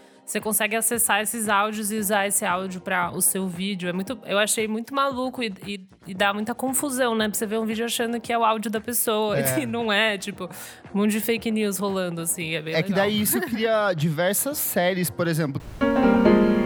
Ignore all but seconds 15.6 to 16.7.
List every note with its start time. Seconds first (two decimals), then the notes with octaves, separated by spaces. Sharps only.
15.81 A#3 C#4
15.96 C4
16.03 G3 A#3
16.14 G3
16.25 F3 G#3